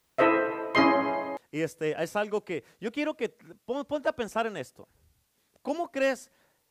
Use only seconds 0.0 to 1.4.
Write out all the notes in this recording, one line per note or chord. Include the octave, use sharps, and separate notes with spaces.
E4 A4 C5 D#5 E5
C#4 E4 G#4 D#5 C6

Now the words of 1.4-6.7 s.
Y este es algo que yo quiero que ponte a pensar en esto. ¿Cómo crees?